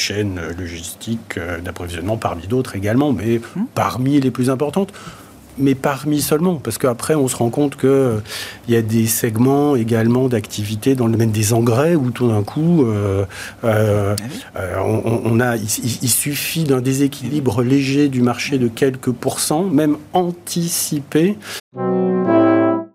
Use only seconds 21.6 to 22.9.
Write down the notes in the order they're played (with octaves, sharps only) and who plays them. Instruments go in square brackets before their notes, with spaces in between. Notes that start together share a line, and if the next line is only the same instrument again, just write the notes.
[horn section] B2 F#3 C4
A2 G3 C4 E4